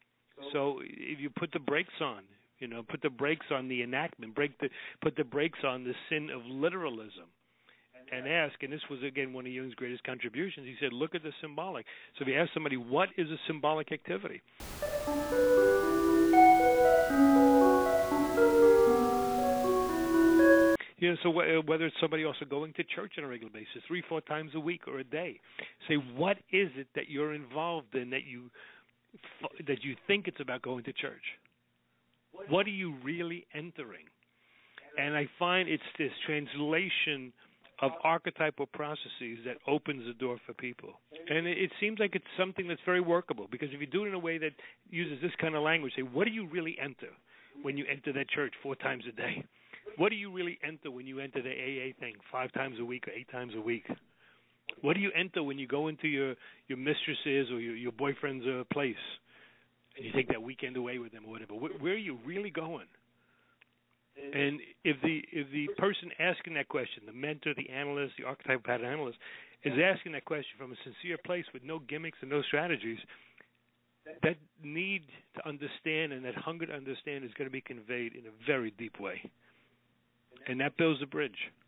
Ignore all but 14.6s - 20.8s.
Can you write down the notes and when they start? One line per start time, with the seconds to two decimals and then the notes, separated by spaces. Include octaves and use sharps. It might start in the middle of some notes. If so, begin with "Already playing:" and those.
14.82 D5
15.07 D4
15.32 B4
15.57 G4
15.83 E4
16.09 E4
16.33 F#5
16.60 B4
16.85 E5
17.10 C#4
17.36 B4
17.61 F#4
17.86 E5
18.11 D4
18.37 A#4
18.62 G4
18.87 B3
19.12 B3
19.38 C#5
19.64 F#4
19.89 E4
20.14 E4
20.39 C#5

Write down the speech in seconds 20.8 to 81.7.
You know, so wh- uh, whether it's somebody also going to church on a regular basis, three, four times a week or a day, say, what is it that you're involved in that you that you think it's about going to church? What are you really entering? And I find it's this translation of archetypal processes that opens the door for people. And it, seems like it's something that's very workable because if you do it in a way that uses this kind of language, say, what do you really enter when you enter that church four times a day? What do you really enter when you enter the AA thing five times a week or eight times a week? What do you enter when you go into your, your mistress's or your, your boyfriend's uh, place and you take that weekend away with them or whatever? Where, where are you really going? And if the if the person asking that question, the mentor, the analyst, the archetypal pattern analyst, is asking that question from a sincere place with no gimmicks and no strategies, that need to understand and that hunger to understand is going to be conveyed in a very deep way, and that builds a bridge